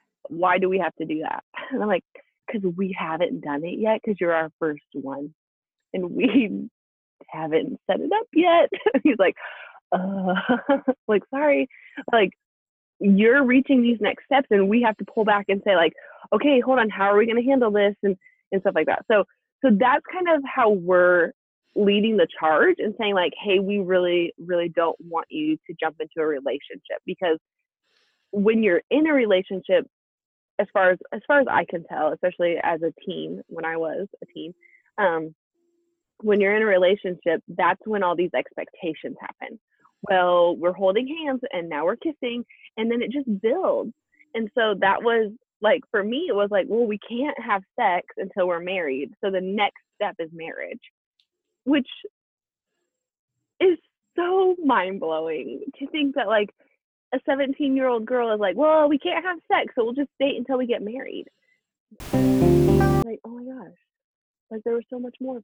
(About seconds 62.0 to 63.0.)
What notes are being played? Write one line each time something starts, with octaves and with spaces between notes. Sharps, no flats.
C3 G3
D2 F3
D2 G3
G4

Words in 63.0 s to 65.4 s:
like, oh my gosh, like there was so much more